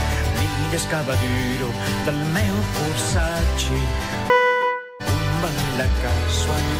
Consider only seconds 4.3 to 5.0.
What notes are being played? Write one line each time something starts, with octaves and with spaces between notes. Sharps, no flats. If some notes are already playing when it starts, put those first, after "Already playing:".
Already playing: B4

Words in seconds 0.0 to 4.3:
li descavaduro del meu corsatge un